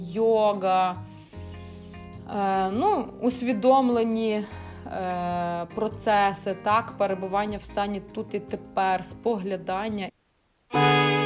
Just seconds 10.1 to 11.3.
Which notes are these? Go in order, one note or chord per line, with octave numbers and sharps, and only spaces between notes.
D3 B3 G#4 B4